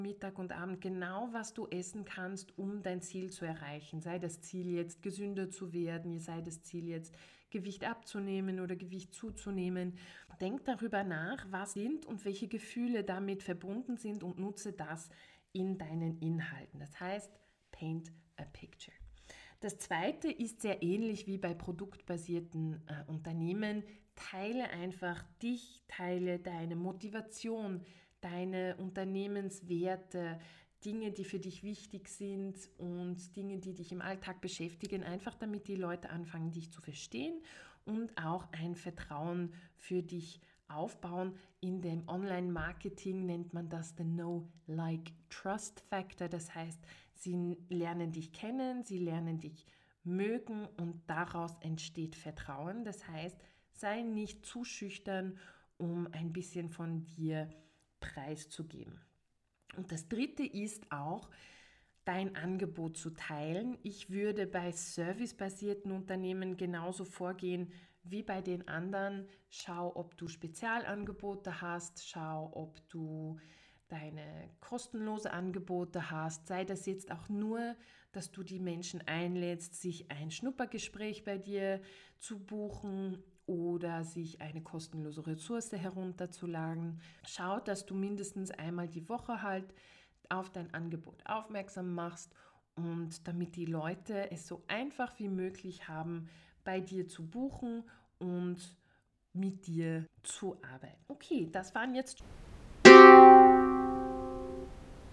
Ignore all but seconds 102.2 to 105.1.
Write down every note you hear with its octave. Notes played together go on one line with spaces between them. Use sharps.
C4 F#4 G4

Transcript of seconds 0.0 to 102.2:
Mittag und Abend genau, was du essen kannst, um dein Ziel zu erreichen. Sei das Ziel jetzt gesünder zu werden, sei das Ziel jetzt Gewicht abzunehmen oder Gewicht zuzunehmen. Denk darüber nach, was sind und welche Gefühle damit verbunden sind und nutze das in deinen Inhalten. Das heißt, paint a picture. Das zweite ist sehr ähnlich wie bei produktbasierten äh, Unternehmen. Teile einfach dich, teile deine Motivation, deine Unternehmenswerte, Dinge, die für dich wichtig sind und Dinge, die dich im Alltag beschäftigen, einfach damit die Leute anfangen, dich zu verstehen und auch ein Vertrauen für dich aufbauen. In dem Online-Marketing nennt man das den Know-Like-Trust-Factor. Das heißt, sie lernen dich kennen, sie lernen dich mögen und daraus entsteht Vertrauen. Das heißt, sei nicht zu schüchtern, um ein bisschen von dir preiszugeben. Und das Dritte ist auch, dein Angebot zu teilen. Ich würde bei servicebasierten Unternehmen genauso vorgehen wie bei den anderen. Schau, ob du Spezialangebote hast, schau, ob du deine kostenlose Angebote hast, sei das jetzt auch nur, dass du die Menschen einlädst, sich ein Schnuppergespräch bei dir zu buchen oder sich eine kostenlose Ressource herunterzuladen. Schau, dass du mindestens einmal die Woche halt auf dein Angebot aufmerksam machst und damit die Leute es so einfach wie möglich haben, bei dir zu buchen und mit dir zu arbeiten. Okay, das waren jetzt